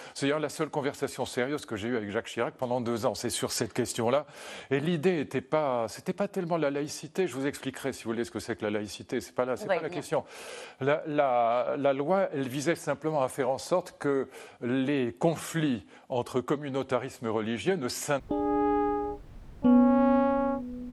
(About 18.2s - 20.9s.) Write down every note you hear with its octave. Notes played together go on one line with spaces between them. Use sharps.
D4 G#4
B3 C#4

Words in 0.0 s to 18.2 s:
C'est d'ailleurs la seule conversation sérieuse que j'ai eue avec Jacques Chirac pendant deux ans. C'est sur cette question-là. Et l'idée n'était pas, c'était pas tellement la laïcité. Je vous expliquerai si vous voulez, ce que c'est que la laïcité. Ce n'est pas, la, pas la question. La, la, loi, elle visait simplement à faire en sorte que les conflits entre communautarisme religieux ne